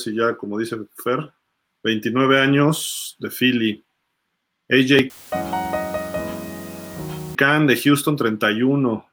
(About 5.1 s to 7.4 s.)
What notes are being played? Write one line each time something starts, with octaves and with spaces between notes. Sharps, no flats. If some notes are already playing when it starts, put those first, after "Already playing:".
F#2 E3 G#3 C#4 D#5 F#5
F#5 A#5
D#5 F#5
D#5
F#2 E3 G#3 B3 D#5
D#2 D#3 F#3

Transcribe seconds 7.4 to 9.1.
Khan de Houston, 31.